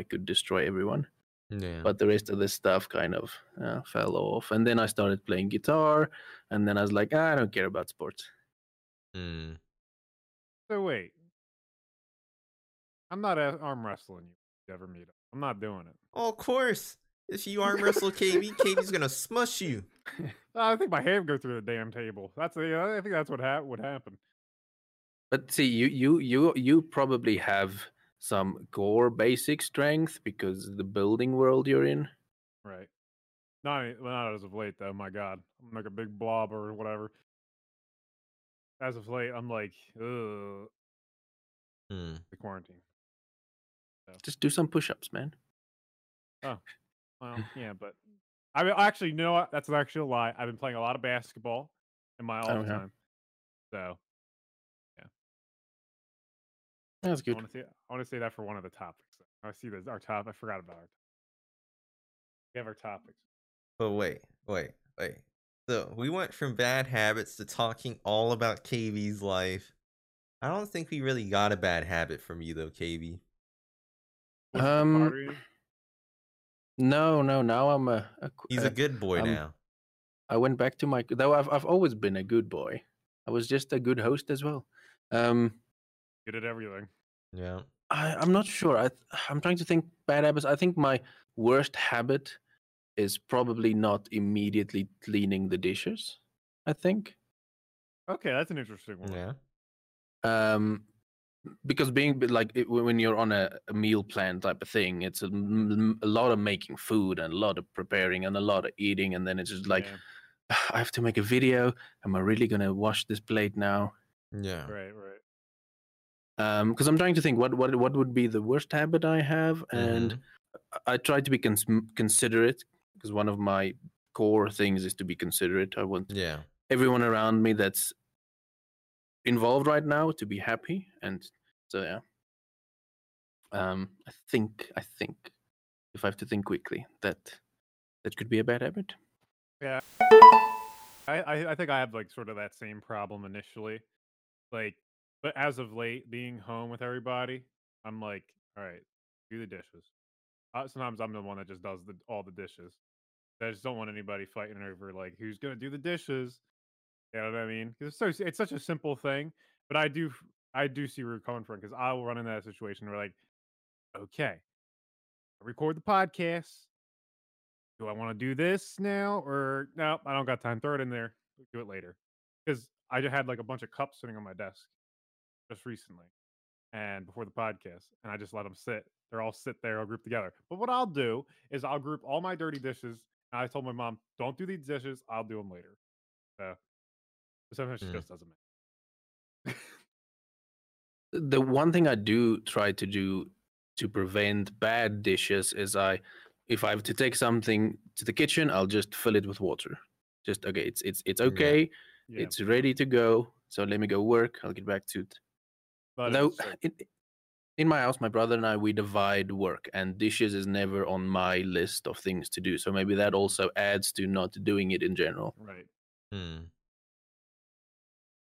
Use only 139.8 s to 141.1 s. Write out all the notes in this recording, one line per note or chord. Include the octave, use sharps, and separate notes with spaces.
F#5
A4
B5
A5